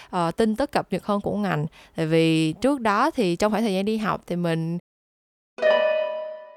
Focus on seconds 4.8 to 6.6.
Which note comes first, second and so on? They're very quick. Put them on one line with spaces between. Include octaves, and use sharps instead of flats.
B4 D#5 D5 B5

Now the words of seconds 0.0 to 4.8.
uh, tin tức cập nhật hơn của ngành. Tại vì trước đó thì trong khoảng thời gian đi học thì mình